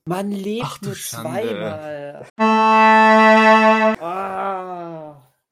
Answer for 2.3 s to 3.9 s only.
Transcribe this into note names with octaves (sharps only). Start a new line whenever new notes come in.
A3